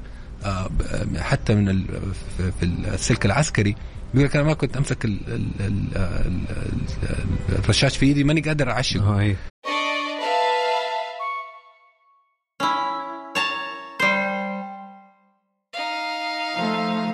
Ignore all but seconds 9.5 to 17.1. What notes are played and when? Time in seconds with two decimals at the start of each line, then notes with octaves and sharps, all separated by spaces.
9.65 D4 D5 D#5 C#6
10.21 B4 E5 F5 A5
11.19 C#6
12.60 C#4 E4
13.35 C#5 A5 A#5
13.99 G3 C5
15.73 D#4 F5
16.55 F3 A3